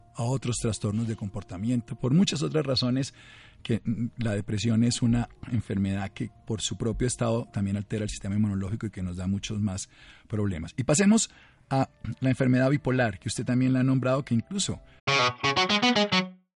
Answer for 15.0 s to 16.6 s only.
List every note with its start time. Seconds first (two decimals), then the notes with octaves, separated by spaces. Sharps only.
15.08 C#3
15.19 B2
15.44 C#3
15.57 F#3
15.70 G#3
15.83 B3
15.96 G#3
16.13 F#3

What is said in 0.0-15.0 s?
a otros trastornos de comportamiento, por muchas otras razones que mm, la depresión es una enfermedad que por su propio estado también altera el sistema inmunológico y que nos da muchos más problemas. Y pasemos a la enfermedad bipolar, que usted también la ha nombrado, que incluso